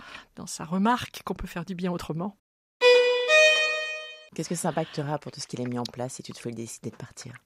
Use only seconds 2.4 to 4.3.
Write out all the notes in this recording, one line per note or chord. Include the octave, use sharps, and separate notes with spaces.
B4
D#5